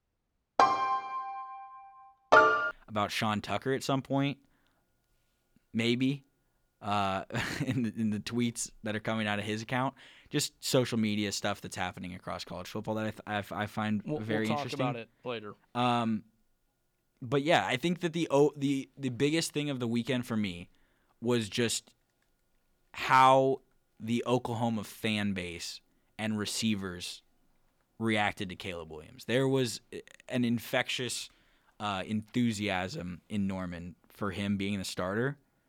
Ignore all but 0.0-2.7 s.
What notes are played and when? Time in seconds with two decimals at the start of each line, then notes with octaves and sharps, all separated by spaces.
0.60 G4 G5 C6
2.32 A4 D#5 D6 F6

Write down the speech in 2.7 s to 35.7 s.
about Sean Tucker at some point. Maybe uh, in, the, in the tweets that are coming out of his account, just social media stuff that's happening across college football that I, th- I, f- I find We'll, very we'll talk interesting. about it later. But yeah, I think that the o- the the biggest thing of the weekend for me was just how the Oklahoma fan base and receivers reacted to Caleb Williams. There was an infectious uh, enthusiasm in Norman for him being the starter,